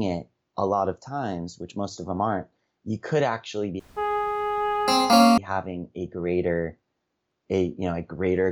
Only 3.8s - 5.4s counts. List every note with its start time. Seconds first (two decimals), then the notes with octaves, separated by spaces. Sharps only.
3.97 G#4
4.88 C4
5.10 A#3 C#4